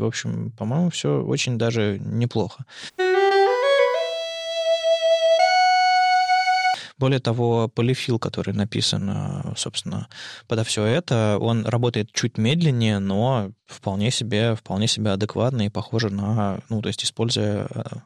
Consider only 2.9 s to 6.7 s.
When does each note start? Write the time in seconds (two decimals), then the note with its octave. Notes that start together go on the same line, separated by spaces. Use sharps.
2.99 F#4
3.15 G4
3.31 G4
3.47 B4
3.63 C#5
3.79 B4
3.95 E5
5.39 F#5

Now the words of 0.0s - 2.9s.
В общем, по-моему, все очень даже неплохо.